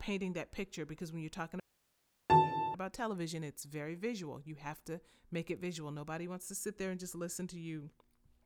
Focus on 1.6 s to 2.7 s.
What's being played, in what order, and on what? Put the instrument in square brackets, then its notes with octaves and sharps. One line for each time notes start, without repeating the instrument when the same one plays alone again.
[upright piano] A5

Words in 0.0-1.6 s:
painting that picture because when you're talking